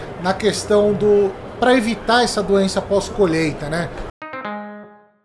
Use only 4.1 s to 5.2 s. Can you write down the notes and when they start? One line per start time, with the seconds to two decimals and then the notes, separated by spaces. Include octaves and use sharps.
4.22 D#4
4.33 C4
4.45 G#3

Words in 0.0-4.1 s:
na questão do. para evitar essa doença pós-colheita, né?